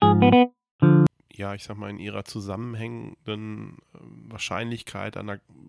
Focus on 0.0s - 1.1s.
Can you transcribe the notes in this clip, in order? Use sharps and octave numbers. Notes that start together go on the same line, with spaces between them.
G#2 F3 G#4
B3
B3
D3 F3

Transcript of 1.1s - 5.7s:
ja, ich sag mal, in ihrer zusammenhängenden ähm, Wahrscheinlichkeit einer